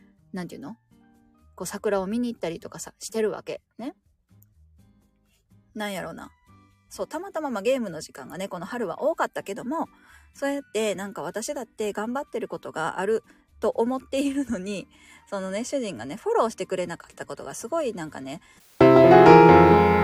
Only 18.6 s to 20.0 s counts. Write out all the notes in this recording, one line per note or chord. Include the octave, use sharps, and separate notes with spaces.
C3 E4
E4
F3
F#4 G#4
E3 G#4 A#4
F2
G#3